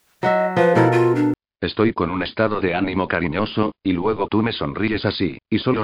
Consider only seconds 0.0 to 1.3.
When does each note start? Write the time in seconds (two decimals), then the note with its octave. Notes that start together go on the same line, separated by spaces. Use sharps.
0.23 F#3 F#4 D#5 E5
0.57 F3 B4
0.75 B2 E4 A4 A#4
0.92 F4
1.15 D4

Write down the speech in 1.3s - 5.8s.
Estoy con un estado de ánimo cariñoso, y luego tú me sonríes así, y solo